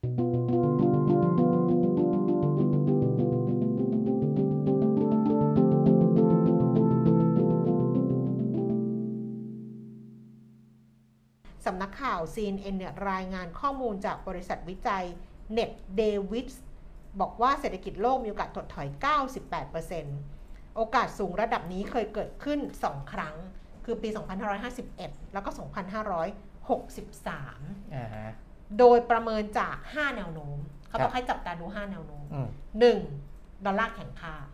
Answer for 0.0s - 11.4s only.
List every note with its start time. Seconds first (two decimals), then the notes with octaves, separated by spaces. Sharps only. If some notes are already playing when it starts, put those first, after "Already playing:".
0.03 B2
0.18 B3 F4
0.34 B2
0.48 B3 F4
0.63 D3
0.79 G3 D4 F4
0.93 D3
1.08 G3 D4 F4
1.22 F3
1.38 B3 F4
1.53 F3
1.68 B3 F4
1.83 G3
1.97 D4 F4
2.13 G3
2.28 D4 F4
2.43 D3
2.57 G3 B3 E4 G4
2.73 D3
2.87 G3 B3 E4 G4
3.02 B2
3.17 G3 B3 F4
3.32 B2
3.47 G3 B3 F4
3.62 A3
3.77 C4 G4
3.92 A3
4.06 C4 G4
4.22 D3
4.36 G3 C4 G4
4.51 D3
4.66 G3 C4 G4
4.82 A3
4.97 D4 A4
5.12 A3
5.26 D4 A4
5.41 D3
5.56 F3 A3 C4 G4
5.72 D3
5.86 F3 A3 C4 G4
6.01 E3
6.16 A3 C4 F4 A4
6.30 E3
6.46 A3 C4 F4 A4
6.60 C3
6.75 E3 A3 E4 A4
6.91 C3
7.05 E3 A3 E4 A4
7.20 E3
7.36 G3 B3 F4 A4
7.50 E3
7.65 G3 B3 F4 A4
7.80 C3
7.95 G3 C4
8.10 C3
8.25 G3 C4
8.39 A3
8.54 E4 G4
8.70 A3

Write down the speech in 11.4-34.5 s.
สำนักข่าว CNN เนี่ยรายงานข้อมูลจากบริษัทวิจัย Net Davis บอกว่าเศรษฐกิจโลกมีโอกาสถดถอย98% โอกาสสูงระดับนี้เคยเกิดขึ้น 2 ครั้ง คือปี 2551 แล้วก็ 2563 อ่าฮะ โดยประเมินจาก 5 แนวโน้ม เขาบอกครับให้จับตาดู 5 แนวโน้มอืม 1. ดอลลาร์แข็งค่า